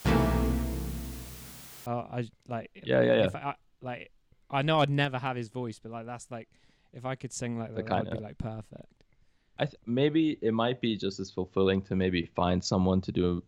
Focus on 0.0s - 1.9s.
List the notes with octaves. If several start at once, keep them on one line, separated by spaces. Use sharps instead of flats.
B1 C3 E3 A3 A#3